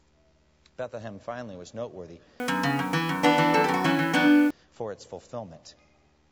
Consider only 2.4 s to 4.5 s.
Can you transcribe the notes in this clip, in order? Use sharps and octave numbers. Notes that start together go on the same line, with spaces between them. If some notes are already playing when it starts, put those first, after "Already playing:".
Already playing: B3
F#2
C#3
F#2
E3
F#2
E3 B3 D4
E3
F#2 A4
G4
F#2
F#4
E3 C#4 E4
E3
F#2 B3 D4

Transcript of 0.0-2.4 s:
Bethlehem finally was noteworthy